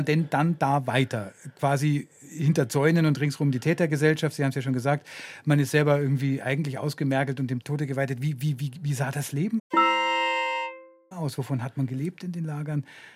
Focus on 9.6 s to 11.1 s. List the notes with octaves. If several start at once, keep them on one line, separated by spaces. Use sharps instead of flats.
E4 C5 A#5 E6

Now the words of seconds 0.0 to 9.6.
denn dann da weiter? Quasi hinter Zäunen und ringsrum die Tätergesellschaft. Sie haben es ja schon gesagt, man ist selber irgendwie eigentlich ausgemergelt und dem Tode geweitet. Wie, wie, wie, wie sah das Leben